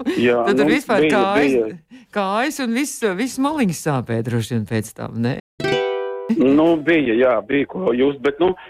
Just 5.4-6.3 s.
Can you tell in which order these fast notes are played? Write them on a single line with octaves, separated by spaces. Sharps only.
E5 G4 F#5 B4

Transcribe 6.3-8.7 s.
Nu, bija, jā, bija ko jūs, bet, nu,